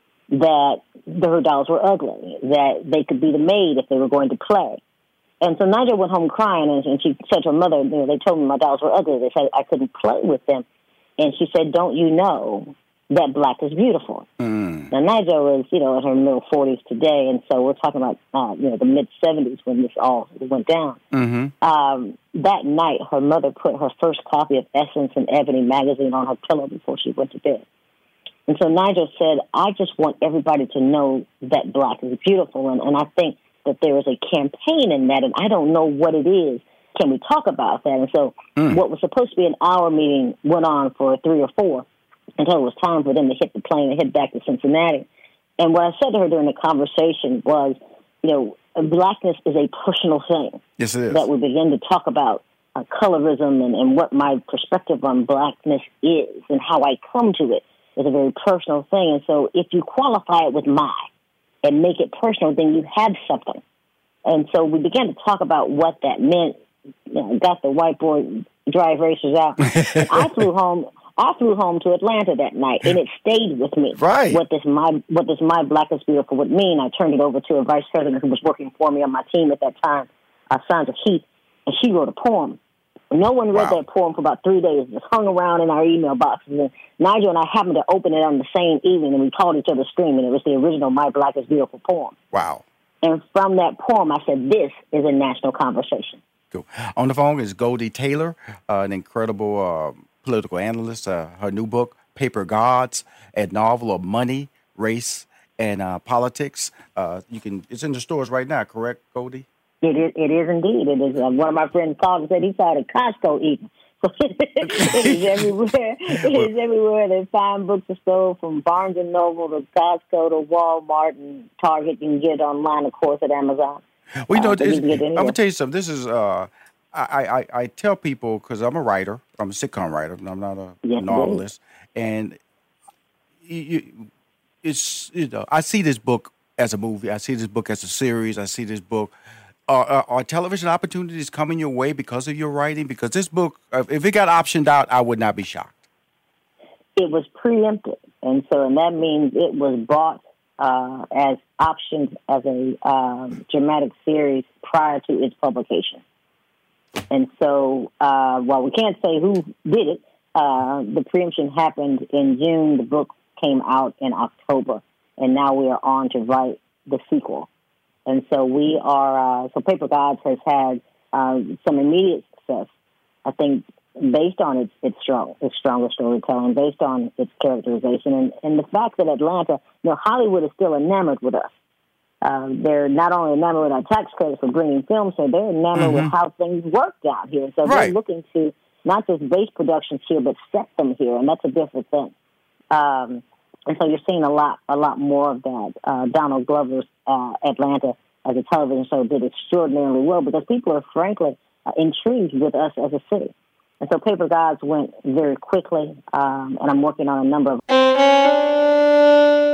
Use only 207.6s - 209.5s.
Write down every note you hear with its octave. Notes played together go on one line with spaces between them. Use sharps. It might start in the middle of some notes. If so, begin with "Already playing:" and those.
C4
C#4
D4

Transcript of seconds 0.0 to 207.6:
that her dolls were ugly, that they could be the maid if they were going to play. And so Najoh went home crying, and, and she said to her mother, you know, they told me my dolls were ugly. They said I couldn't play with them. And she said, don't you know that black is beautiful? Mm. Now, Najoh was, you know, in her middle 40s today, and so we're talking about, uh, you know, the mid 70s when this all went down. Mm-hmm. Um, that night, her mother put her first copy of Essence and Ebony magazine on her pillow before she went to bed. And so Najoh said, I just want everybody to know that black is beautiful. And, and I think that there is a campaign in that, and I don't know what it is. Can we talk about that? And so, mm. what was supposed to be an hour meeting went on for three or four until it was time for them to hit the plane and head back to Cincinnati. And what I said to her during the conversation was, you know, blackness is a personal thing. Yes, it is. That we begin to talk about uh, colorism and, and what my perspective on blackness is and how I come to it is a very personal thing. And so, if you qualify it with my, and make it personal, then you have something. And so we began to talk about what that meant. You know, got the whiteboard drive racers out. I flew home. I flew home to Atlanta that night, and it stayed with me. Right. What this my what this my black is beautiful would mean. I turned it over to a vice president who was working for me on my team at that time, uh, Sandra Heath, and she wrote a poem no one read wow. that poem for about three days. It hung around in our email boxes. And Najoh and I happened to open it on the same evening, and we called each other screaming. It was the original My Black is Beautiful poem. Wow. And from that poem, I said, this is a national conversation. Cool. On the phone is Goldie Taylor, uh, an incredible uh, political analyst. Uh, her new book, Paper Gods, a novel of money, race, and uh, politics. Uh, you can. It's in the stores right now, correct, Goldie? It is, it is indeed. It is. Uh, one of my friends called and said he saw it at Costco even. it is everywhere. It is everywhere. They find books are sold from Barnes and Noble to Costco to Walmart and Target. You can get online, of course, at Amazon. Well, you know, uh, I'm gonna tell you something. This is uh, I, I, I tell people because I'm a writer. I'm a sitcom writer. I'm not a yes, novelist, and you, it's you know I see this book as a movie. I see this book as a series. I see this book are, are, television opportunities coming your way because of your writing? Because this book, uh, if it got optioned out, I would not be shocked. It was preempted, and so and that means it was bought uh, as optioned as a um, dramatic series prior to its publication. And so, uh, while we can't say who did it, uh, the preemption happened in June. The book came out in October, and now we are on to write the sequel. And so we are, uh, so Paper Gods has had uh, some immediate success, I think, based on its its strong its stronger storytelling, based on its characterization, and, and the fact that Atlanta, you know, Hollywood is still enamored with us. Um, they're not only enamored with our tax credits for bringing films here, they're enamored mm-hmm. with how things work out here. So right. they're looking to not just base productions here, but set them here, and that's a different thing. Um, and so you're seeing a lot, a lot more of that. Uh, Donald Glover's uh, Atlanta as a television show did extraordinarily well because people are frankly uh, intrigued with us as a city. And so Paper Gods went very quickly, um, and I'm working on a number of